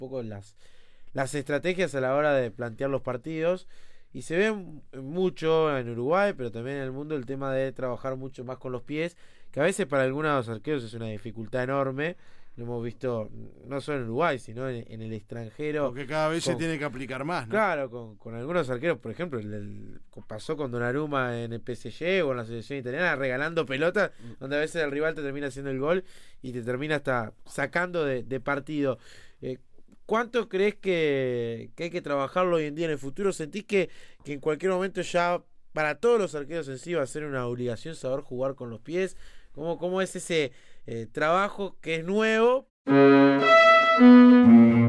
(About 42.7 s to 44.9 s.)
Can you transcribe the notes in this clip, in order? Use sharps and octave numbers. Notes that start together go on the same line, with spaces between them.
C#3
E5
B3
A#2